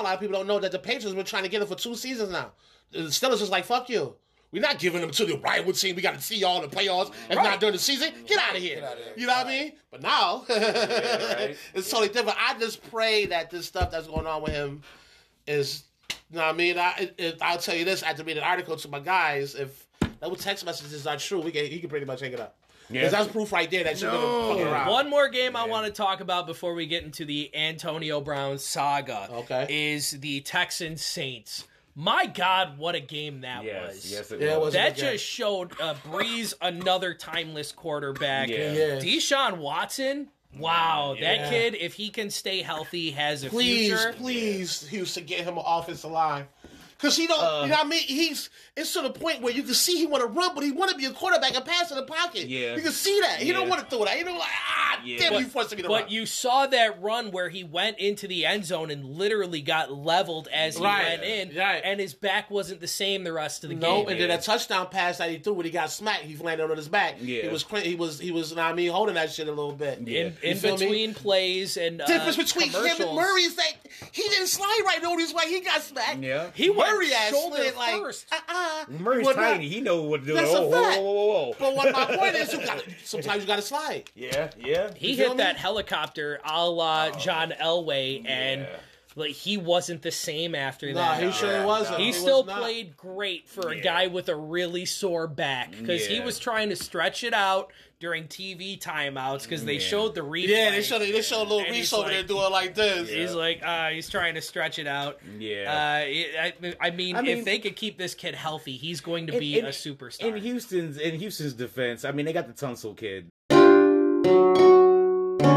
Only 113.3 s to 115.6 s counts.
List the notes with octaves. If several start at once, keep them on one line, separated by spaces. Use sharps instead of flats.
D4 F4 G4
F#3
F#4 C#6
D3 C#4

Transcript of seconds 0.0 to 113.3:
A lot of people don't know that the Patriots been trying to get him for two seasons now. The Steelers is like, fuck you. We're not giving them to the rival team. We got to see y'all in the playoffs. If Right. not during the season, get out of here. here. You know what I mean? But now right. it's totally different. I just pray that this stuff that's going on with him is. You know what I mean? I, it, it- I'll tell you this. I had to read an article to my guys. If those text messages are true, we can he can pretty much hang it up. Yeah. Because that's proof right there that you're No. fucking around. One more game I want to talk about before we get into the Antonio Brown saga. Okay. Is the Texans Saints. My God, what a game that yes, was. yes, it Yeah, it was. was- That just showed uh, Brees another timeless quarterback. Yeah. Yeah. Deshaun Watson, wow, Yeah. that kid, if he can stay healthy, has a Please, future. please, please, Houston, get him an offensive line. Cause he don't, Uh. you know what I mean? He's it's to the point where you can see he want to run, but he want to be a quarterback and pass in the pocket. Yeah. you can see that. He don't want to throw that. He don't like ah, Yeah. damn, But- you forced me to But run. you saw that run where he went into the end zone and literally got leveled as he Right. went in, Right. and his back wasn't the same the rest of the no, game. No, and then a touchdown pass that he threw when he got smacked, he landed on his back. Yeah. He was cra- he was he was, you know what I mean, holding that shit a little bit. Yeah. in, You in feel me? between plays and uh, Difference between him and. Murray is that he didn't slide right on his way. He got smacked. Yeah. He went Murray ass shoulder slid like first. uh-uh. Murray's Well, not- tiny. He know what to do. That's oh, a fact. whoa, whoa, whoa, whoa. But what my point is, you got sometimes you got to slide. Yeah, yeah. He You feel hit me? that helicopter a la oh. John Elway, and Yeah. like he wasn't the same after No, that. he sure Yeah, wasn't. no. He was still not. played great for a guy with a really sore back because he was trying to stretch it out during TV timeouts because they Yeah. showed the replay. Yeah, they showed they showed a little And Reese he's over like- there doing like this. He's like, uh, he's trying to stretch it out. Yeah. Uh, I, I mean, I mean- if they could keep this kid healthy, he's going to be in- a superstar. In Houston's in Houston's defense, I mean they got the Tunsil kid.